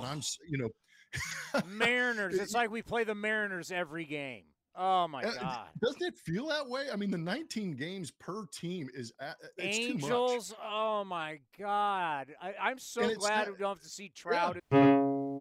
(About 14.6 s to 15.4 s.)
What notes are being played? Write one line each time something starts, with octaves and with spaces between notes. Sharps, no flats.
C#3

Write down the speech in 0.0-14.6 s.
it but I'm you know Mariners it's like we play the Mariners every game. Oh my uh, god! Doesn't it feel that way? I mean, the 19 games per team is uh, uh, at, Angels. Oh my god! I, am so glad we don't have to see Trout yeah.